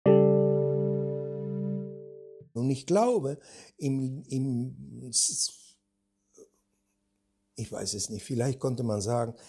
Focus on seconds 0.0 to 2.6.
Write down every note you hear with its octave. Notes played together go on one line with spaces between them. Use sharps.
C#3 G3 G4 A4 D5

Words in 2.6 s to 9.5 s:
Und ich glaube, im, im ich weiß es nicht, vielleicht konnte man sagen,